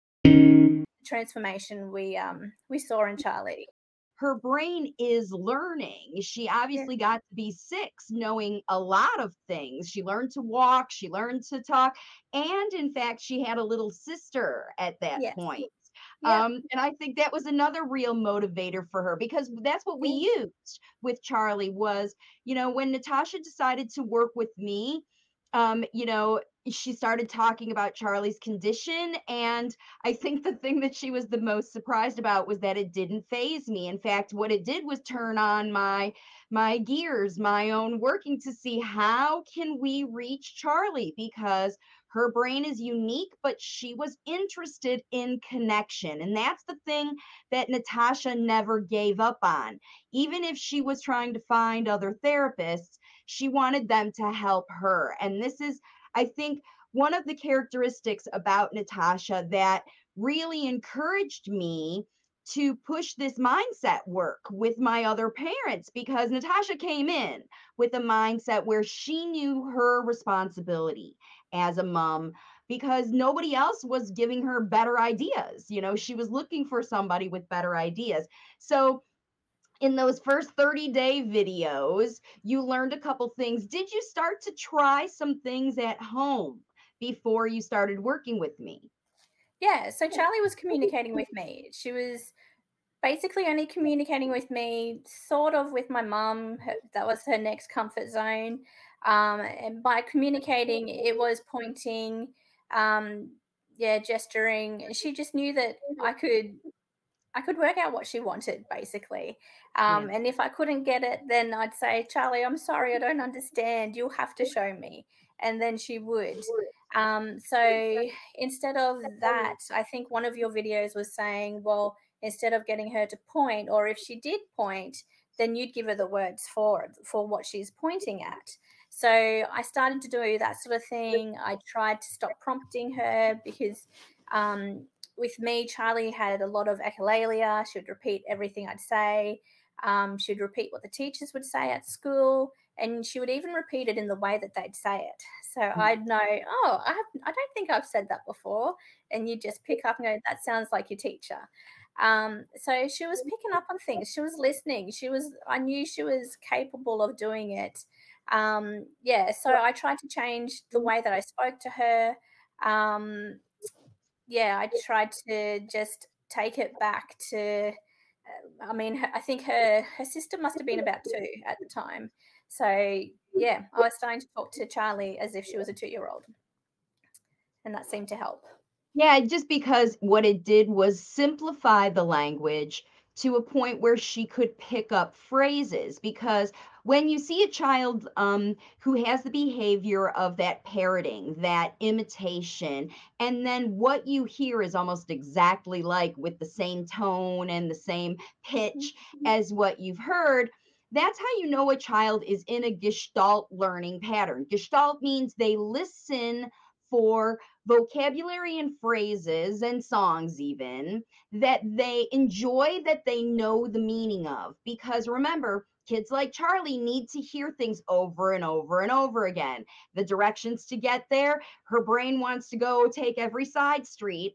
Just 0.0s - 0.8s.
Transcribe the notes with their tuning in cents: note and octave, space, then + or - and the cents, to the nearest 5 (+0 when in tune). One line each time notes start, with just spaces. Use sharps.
D#3 +0 C#4 +0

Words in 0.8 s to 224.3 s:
transformation we um we saw in Charlie her brain is learning. She obviously got to be six, knowing a lot of things. She learned to walk, she learned to talk, and in fact, she had a little sister at that yes. point. Yeah. Um, and I think that was another real motivator for her because that's what we used with Charlie was, you know, when Natasha decided to work with me, um, you know, she started talking about Charlie's condition. And I think the thing that she was the most surprised about was that it didn't faze me. In fact, what it did was turn on my my gears, my own working to see how can we reach Charlie because her brain is unique, but she was interested in connection. And that's the thing that Natasha never gave up on. Even if she was trying to find other therapists, she wanted them to help her. And this is, I think, one of the characteristics about Natasha that really encouraged me to push this mindset work with my other parents because Natasha came in with a mindset where she knew her responsibility as a mom because nobody else was giving her better ideas. You know, she was looking for somebody with better ideas. So, in those first 30 day videos, you learned a couple things. Did you start to try some things at home before you started working with me? Yeah, so Charlie was communicating with me. She was basically only communicating with me, sort of with my mum. That was her next comfort zone. Um, and by communicating, it was pointing, um, yeah, gesturing. She just knew that I could. I could work out what she wanted, basically. Um, yeah. And if I couldn't get it, then I'd say, Charlie, I'm sorry, I don't understand. You'll have to show me. And then she would. Um, so instead of that, I think one of your videos was saying, well, instead of getting her to point, or if she did point, then you'd give her the words for for what she's pointing at. So I started to do that sort of thing. I tried to stop prompting her because um, with me, Charlie had a lot of echolalia. She would repeat everything I'd say. Um, she would repeat what the teachers would say at school, and she would even repeat it in the way that they'd say it. So mm. I'd know, oh, I have, I don't think I've said that before, and you just pick up and go, that sounds like your teacher. Um, so she was picking up on things. She was listening. She was. I knew she was capable of doing it. Um, yeah. So I tried to change the way that I spoke to her. Um, yeah, I tried to just take it back to. Uh, I mean, I think her her sister must have been about two at the time. So yeah, I was starting to talk to Charlie as if she was a two year old, and that seemed to help. Yeah, just because what it did was simplify the language to a point where she could pick up phrases. Because when you see a child um, who has the behavior of that parroting, that imitation, and then what you hear is almost exactly like with the same tone and the same pitch mm-hmm. as what you've heard. That's how you know a child is in a gestalt learning pattern. Gestalt means they listen for vocabulary and phrases and songs, even that they enjoy, that they know the meaning of. Because remember, kids like Charlie need to hear things over and over and over again. The directions to get there, her brain wants to go take every side street.